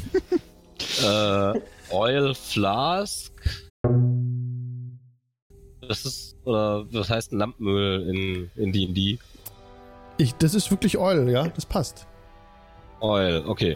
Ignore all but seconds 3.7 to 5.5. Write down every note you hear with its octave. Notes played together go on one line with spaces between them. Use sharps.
B2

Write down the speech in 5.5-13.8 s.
Das ist, oder was heißt ein Lampenöl in, in D&D? Ich, das ist wirklich Oil, ja, das passt. Oil, okay.